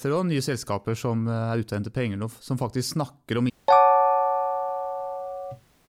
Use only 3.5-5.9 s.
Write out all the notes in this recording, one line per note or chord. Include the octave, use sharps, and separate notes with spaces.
C#5 F#5 A5 D6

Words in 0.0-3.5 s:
steder også, nye selskaper som er ute og henter penger nå, som faktisk snakker om